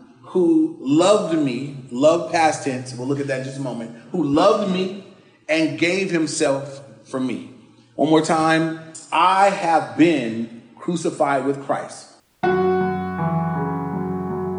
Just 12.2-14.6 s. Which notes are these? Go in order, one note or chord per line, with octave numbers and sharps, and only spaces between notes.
F#2 F#4
F#2
E3
C#3
F#2
F#2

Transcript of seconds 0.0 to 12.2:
who loved me, love past tense, we'll look at that in just a moment, who loved me and gave himself for me. One more time, I have been crucified with Christ.